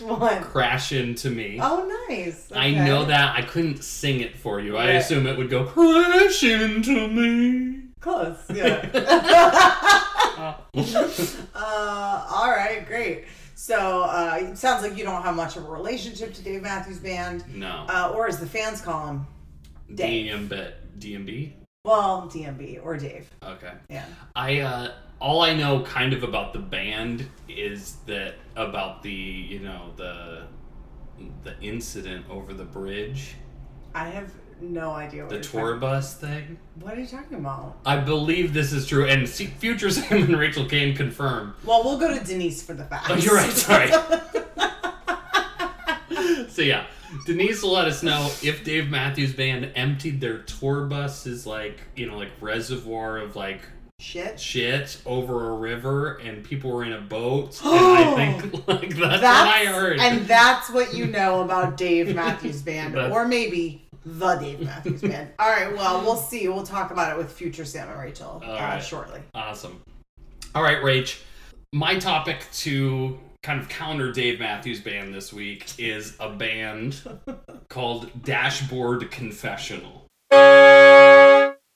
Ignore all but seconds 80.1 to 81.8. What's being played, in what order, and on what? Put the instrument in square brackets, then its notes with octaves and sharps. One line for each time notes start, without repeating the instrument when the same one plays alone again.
[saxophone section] C#4 G#4 C#5